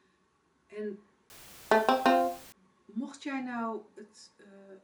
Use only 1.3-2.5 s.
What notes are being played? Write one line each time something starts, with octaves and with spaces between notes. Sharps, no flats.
A3
C4
C4 F4